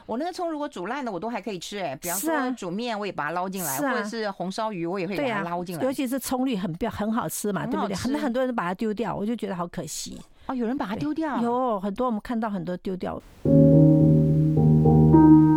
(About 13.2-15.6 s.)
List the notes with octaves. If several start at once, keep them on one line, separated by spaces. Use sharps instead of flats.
D#2 C#4
D#3
D#2
D#3
D#2
D#2
D#3 D#4